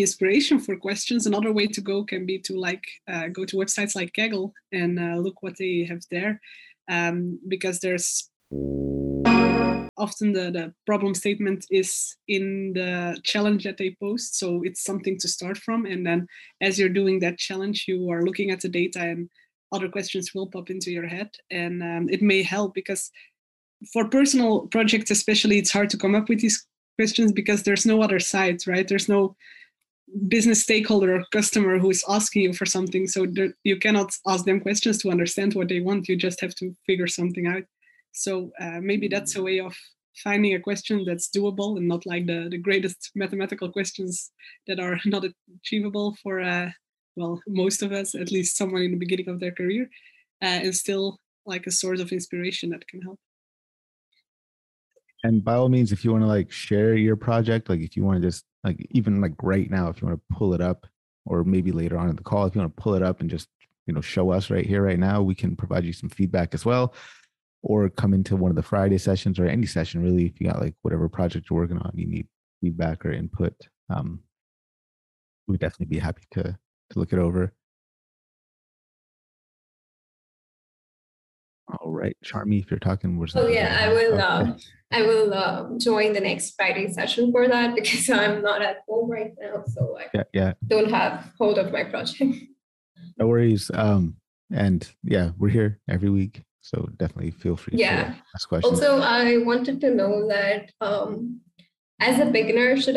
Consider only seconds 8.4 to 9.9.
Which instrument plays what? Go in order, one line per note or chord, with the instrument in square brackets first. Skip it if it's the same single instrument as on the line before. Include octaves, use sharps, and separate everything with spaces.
[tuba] C#2
[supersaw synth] F#3 A#3 D#7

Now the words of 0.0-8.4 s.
inspiration for questions, another way to go can be to like uh, go to websites like Kaggle and uh, look what they have there, um, because there's